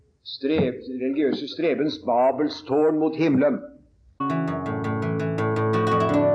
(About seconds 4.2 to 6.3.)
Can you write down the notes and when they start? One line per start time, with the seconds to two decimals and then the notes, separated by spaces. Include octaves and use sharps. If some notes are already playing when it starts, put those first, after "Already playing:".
Already playing: C#3 F#4
4.30 E3
4.47 F#2
4.66 A2
4.84 A2
5.02 E3
5.19 E3
5.38 A2
5.56 A2
5.73 F3 F#4
5.87 F2 F#4
6.00 E4
6.09 D3 D4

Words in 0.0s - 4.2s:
streb, religiøse strebens Babelstårn mot himmelen.